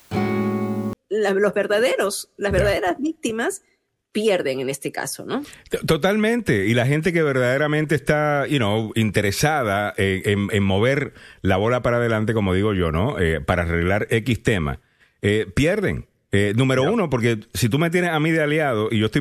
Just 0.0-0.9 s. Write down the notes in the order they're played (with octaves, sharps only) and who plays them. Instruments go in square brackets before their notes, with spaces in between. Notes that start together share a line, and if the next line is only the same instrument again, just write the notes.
[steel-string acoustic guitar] A2 G#3 C#4 F#4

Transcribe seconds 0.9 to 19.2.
la- los verdaderos, las verdaderas víctimas pierden en este caso, ¿no? Totalmente. Y la gente que verdaderamente está, you know, interesada en, en- en mover la bola para adelante, como digo yo, ¿no? Eh, para arreglar X tema, eh, pierden. Eh, número uno, porque si tú me tienes a mí de aliado y yo estoy